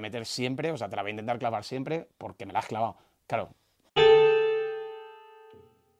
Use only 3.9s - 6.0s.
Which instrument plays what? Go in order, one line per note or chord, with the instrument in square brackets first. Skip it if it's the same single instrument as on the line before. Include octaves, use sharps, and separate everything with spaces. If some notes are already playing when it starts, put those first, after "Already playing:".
[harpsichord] G#4 A4 G5 A5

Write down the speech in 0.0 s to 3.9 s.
meter siempre, o sea, te la voy a intentar clavar siempre porque me la has clavado. Claro,